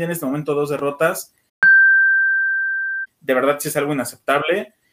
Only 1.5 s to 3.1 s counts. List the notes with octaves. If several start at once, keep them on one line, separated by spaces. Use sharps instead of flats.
G6